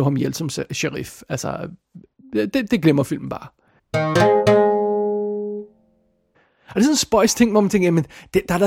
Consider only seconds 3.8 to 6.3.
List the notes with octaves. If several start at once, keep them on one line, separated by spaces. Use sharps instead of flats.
D#3
F3
G#3
G#3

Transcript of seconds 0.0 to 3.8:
ham ihjel som sheriff. Altså, det, det glemmer filmen bare.